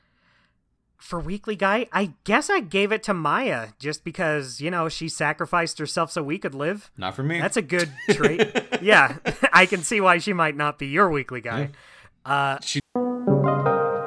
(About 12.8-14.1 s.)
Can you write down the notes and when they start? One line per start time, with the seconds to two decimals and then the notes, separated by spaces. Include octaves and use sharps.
12.96 B3
13.27 C#3 G3
13.44 D#5 F5 C6
13.66 A#4 C5 F5 G5 D#6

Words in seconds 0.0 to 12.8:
For Weekly Guy, I guess I gave it to Maya just because, you know, she sacrificed herself so we could live. Not for me. That's a good trait. yeah, I can see why she might not be your Weekly Guy. she